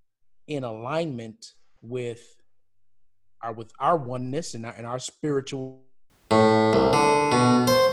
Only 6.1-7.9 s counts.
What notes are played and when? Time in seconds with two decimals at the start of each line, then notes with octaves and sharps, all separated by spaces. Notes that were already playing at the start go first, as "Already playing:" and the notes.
6.31 A2
6.73 C2
6.93 D3
7.32 B2
7.67 C5